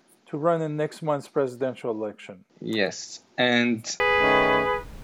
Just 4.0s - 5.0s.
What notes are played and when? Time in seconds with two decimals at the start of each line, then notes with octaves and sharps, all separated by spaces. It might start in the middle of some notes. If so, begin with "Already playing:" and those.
Already playing: G#4 B4
4.18 D#3 A3 C#4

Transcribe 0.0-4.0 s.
to run in next month's presidential election. Yes, and